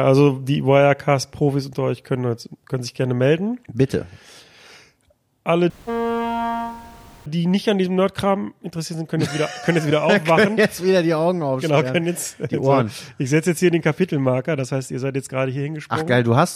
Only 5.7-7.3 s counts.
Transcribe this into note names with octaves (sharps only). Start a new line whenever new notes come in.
A#3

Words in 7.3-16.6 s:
die nicht an diesem Nerdkram interessiert sind, können jetzt wieder, können jetzt wieder Können aufwachen. jetzt wieder die Augen aufsperren. Genau, können jetzt Die Ohren. So, ich setze jetzt hier den Kapitelmarker, das heißt, ihr seid jetzt gerade hier hingesprungen. Ach geil, du hast